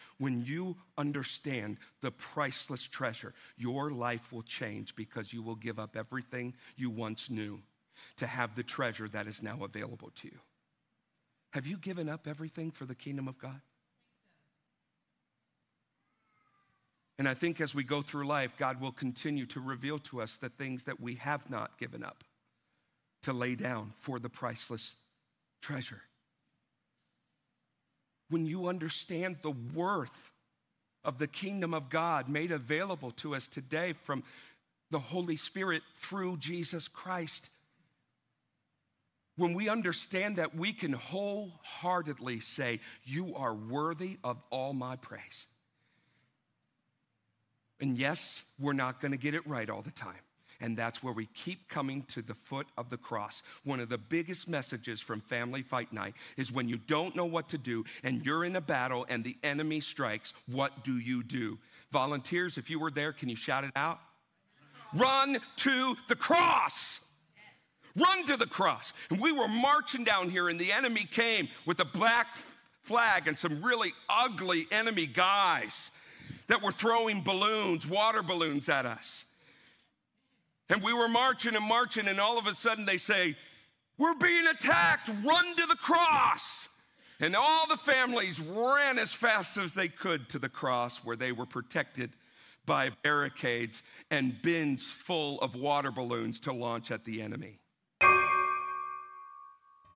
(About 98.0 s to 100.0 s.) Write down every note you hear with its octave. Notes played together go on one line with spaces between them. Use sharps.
C#6 D6 G6 C7 D7 D#7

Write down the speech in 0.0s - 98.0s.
When you understand the priceless treasure, your life will change because you will give up everything you once knew to have the treasure that is now available to you. Have you given up everything for the kingdom of God? And I think as we go through life, God will continue to reveal to us the things that we have not given up to lay down for the priceless treasure. When you understand the worth of the kingdom of God made available to us today from the Holy Spirit through Jesus Christ, when we understand that, we can wholeheartedly say, You are worthy of all my praise. And yes, we're not going to get it right all the time. And that's where we keep coming to the foot of the cross. One of the biggest messages from Family Fight Night is when you don't know what to do and you're in a battle and the enemy strikes, what do you do? Volunteers, if you were there, can you shout it out? Run to the cross. Run to the cross. And we were marching down here, and the enemy came with a black flag and some really ugly enemy guys that were throwing balloons, water balloons at us. And we were marching and marching, and all of a sudden they say, We're being attacked, run to the cross. And all the families ran as fast as they could to the cross where they were protected by barricades and bins full of water balloons to launch at the enemy.